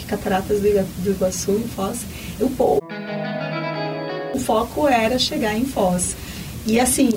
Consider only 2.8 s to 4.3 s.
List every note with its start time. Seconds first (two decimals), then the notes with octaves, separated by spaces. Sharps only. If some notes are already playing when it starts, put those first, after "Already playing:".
Already playing: E3
2.91 G#3
3.07 D#3 G#3
3.21 E3 B3
3.34 D#3
3.40 C#4
3.53 E4
3.63 E4
3.75 C#3 G#4
3.91 E3
4.09 F#4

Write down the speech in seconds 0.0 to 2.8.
Cataratas do Iguaçu, em Foz, o,